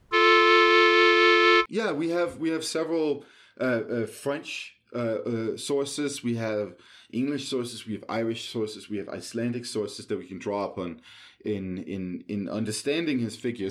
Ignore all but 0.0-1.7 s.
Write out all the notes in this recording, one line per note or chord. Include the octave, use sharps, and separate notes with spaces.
F4 A4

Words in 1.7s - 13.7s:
Yeah, we have we have several uh, uh, French uh, uh, sources. We have English sources. We have Irish sources. We have Icelandic sources that we can draw upon in in in understanding his figure.